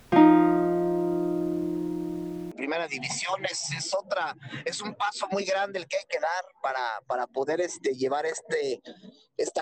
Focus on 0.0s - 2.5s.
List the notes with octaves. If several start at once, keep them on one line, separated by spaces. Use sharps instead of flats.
F3 D#4